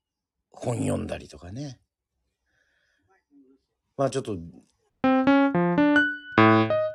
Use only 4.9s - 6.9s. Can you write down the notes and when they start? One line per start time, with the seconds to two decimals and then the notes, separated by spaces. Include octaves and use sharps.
5.04 C4
5.27 C#4
5.54 F3
5.78 D4
5.96 F#6
6.38 A2
6.70 D#5